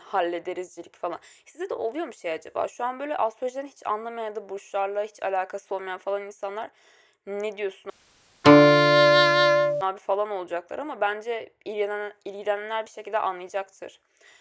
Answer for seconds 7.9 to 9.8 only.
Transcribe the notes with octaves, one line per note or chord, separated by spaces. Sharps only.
D3 F4 D5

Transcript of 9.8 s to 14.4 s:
abi falan olacaklar ama bence ilgilenen, ilgilenenler bir şekilde anlayacaktır.